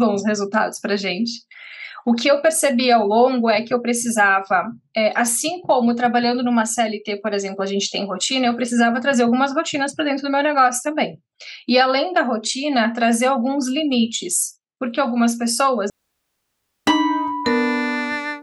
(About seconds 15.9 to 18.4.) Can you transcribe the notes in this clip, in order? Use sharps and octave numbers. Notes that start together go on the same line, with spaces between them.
D4 D#4 B5
B3 D4 A#4